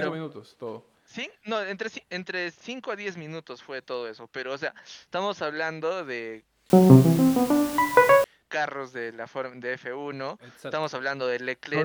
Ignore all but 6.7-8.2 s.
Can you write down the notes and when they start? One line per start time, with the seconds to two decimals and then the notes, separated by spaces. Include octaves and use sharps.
6.73 F#3
6.90 C3
7.05 E3
7.19 C4
7.36 B3
7.50 D4
7.78 B5
7.97 B4
8.09 C#5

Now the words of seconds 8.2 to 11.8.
carros de la forma de F1. Exacto. Estamos hablando de Leclerc.